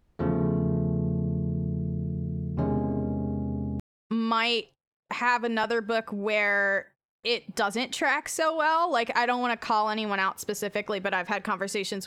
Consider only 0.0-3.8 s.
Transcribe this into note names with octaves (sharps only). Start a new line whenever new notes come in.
E2 C#3 F3 A3
E2 C3 D#3 G#3 C#4